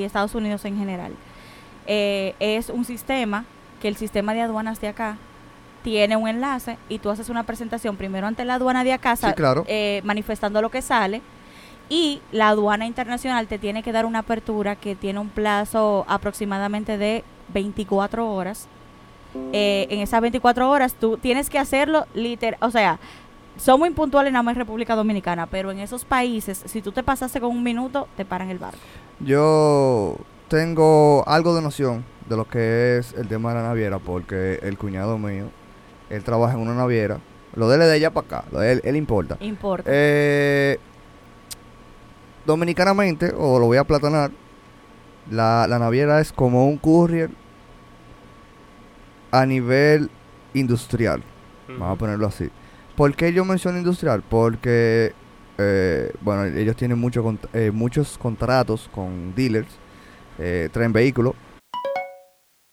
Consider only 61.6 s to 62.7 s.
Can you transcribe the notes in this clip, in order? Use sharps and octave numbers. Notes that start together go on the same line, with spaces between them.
B5
C#5
F#5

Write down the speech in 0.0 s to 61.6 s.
Estados Unidos en general. Eh, es un sistema que el sistema de aduanas de acá tiene un enlace y tú haces una presentación primero ante la aduana de acá, Sí, claro. eh, manifestando lo que sale y la aduana internacional te tiene que dar una apertura que tiene un plazo aproximadamente de 24 horas. Eh, en esas 24 horas tú tienes que hacerlo literal, o sea, son muy puntuales nada más en República Dominicana, pero en esos países, si tú te pasaste con un minuto, te paran el barco. Yo tengo algo de noción de lo que es el tema de la naviera, porque el cuñado mío, él trabaja en una naviera. Lo de él de allá para acá, lo de él, él importa. Importa. Eh, dominicanamente, o lo voy a platanar, la, la naviera es como un courier a nivel industrial. Vamos a ponerlo así. ¿Por qué yo menciono industrial? Porque, eh, bueno, ellos tienen mucho eh, muchos contratos con dealers, eh, traen vehículos,